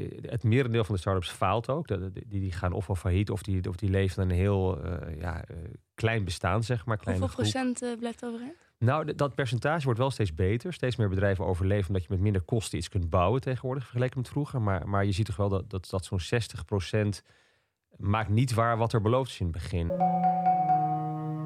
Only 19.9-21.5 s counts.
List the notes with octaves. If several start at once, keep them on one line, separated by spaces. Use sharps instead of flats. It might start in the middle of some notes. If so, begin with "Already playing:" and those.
Already playing: F3 C#5
F#5
F#5
D#3 F#5
F#5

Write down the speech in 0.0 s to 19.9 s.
het merendeel van de start-ups faalt ook. Die, die gaan ofwel failliet of die, of die leven een heel eh, ja, eh, klein bestaan, zeg maar. Kleine Hoeveel groep. procent blijft overeind? Nou, dat percentage wordt wel steeds beter. Steeds meer bedrijven overleven omdat je met minder kosten iets kunt bouwen tegenwoordig, vergeleken met vroeger. Maar, maar je ziet toch wel dat, dat, dat zo'n 60% maakt niet waar wat er beloofd is in het begin.